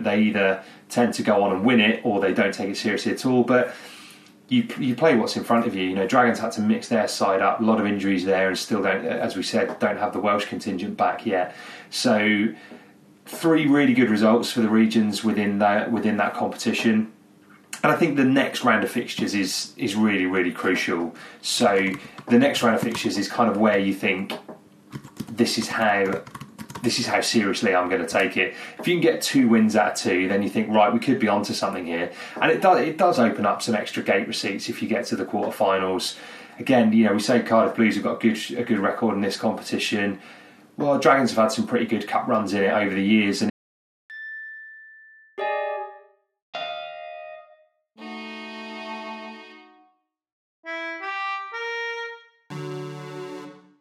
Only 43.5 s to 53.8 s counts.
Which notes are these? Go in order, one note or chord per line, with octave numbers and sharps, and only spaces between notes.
A6
G4 G#4 D5 D#5 G#5
D#5 F5
A3 D#4 F#4
E4
G4
A#4
D3 F#3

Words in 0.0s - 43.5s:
They either tend to go on and win it or they don't take it seriously at all. But you you play what's in front of you. You know, Dragons had to mix their side up. A lot of injuries there, and still don't, as we said, don't have the Welsh contingent back yet. So, three really good results for the regions within that within that competition. And I think the next round of fixtures is is really really crucial. So the next round of fixtures is kind of where you think this is how this is how seriously I'm going to take it. If you can get two wins out of two, then you think right, we could be onto something here, and it does it does open up some extra gate receipts if you get to the quarterfinals. Again, you know, we say Cardiff Blues have got a good a good record in this competition. Well, Dragons have had some pretty good cup runs in it over the years, and